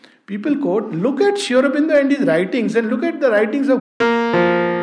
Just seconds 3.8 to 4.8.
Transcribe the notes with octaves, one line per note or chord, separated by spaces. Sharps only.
A#3
F3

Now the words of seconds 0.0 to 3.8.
People quote, look at Shiorabindo and his writings and look at the writings of